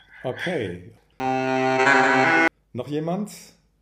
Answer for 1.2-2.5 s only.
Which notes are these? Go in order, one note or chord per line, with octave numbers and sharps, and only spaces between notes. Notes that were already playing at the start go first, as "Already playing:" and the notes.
Already playing: C3
C3
C#3
C3
C#3
C3
E3